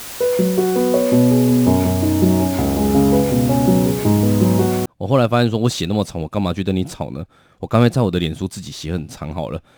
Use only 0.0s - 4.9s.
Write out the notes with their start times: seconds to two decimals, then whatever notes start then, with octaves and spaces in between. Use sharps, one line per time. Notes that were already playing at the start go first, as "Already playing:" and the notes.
0.20 B4
0.39 F#3
0.57 F#4
0.76 B3
0.94 C#5
1.12 B2
1.30 G#4
1.48 B3
1.66 F#2
1.85 F#2
2.02 D#4
2.22 F#3
2.40 C#4
2.58 C#2
2.77 G#3
2.94 C#3
3.12 B4
3.31 B2
3.49 C#4
3.67 F#3
3.86 G#4
4.05 G#2
4.23 B3
4.41 F#3
4.59 F#4